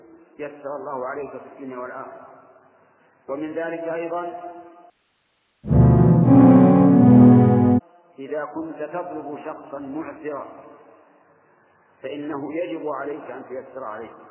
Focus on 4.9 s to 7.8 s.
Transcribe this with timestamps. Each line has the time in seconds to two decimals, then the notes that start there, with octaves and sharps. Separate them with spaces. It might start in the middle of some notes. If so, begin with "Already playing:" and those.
5.68 D2 B2 E3 F3
6.24 B2 D3 F#3 C4 C#4
6.94 G#2 B2 G#3 B3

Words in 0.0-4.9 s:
يسر الله عليك في الدنيا والآخرة. ومن ذلك أيضا